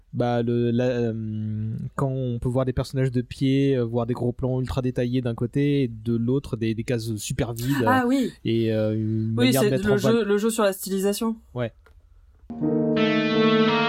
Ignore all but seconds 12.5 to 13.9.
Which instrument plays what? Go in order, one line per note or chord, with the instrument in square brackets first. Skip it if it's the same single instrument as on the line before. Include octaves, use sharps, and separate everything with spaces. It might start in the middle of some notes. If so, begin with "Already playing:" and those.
Already playing: [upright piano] D#2
D#3 A#3 D#4 A4
[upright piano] D#2 [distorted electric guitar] A3
[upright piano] D#3 A#3 D#4 A4
[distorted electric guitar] A#3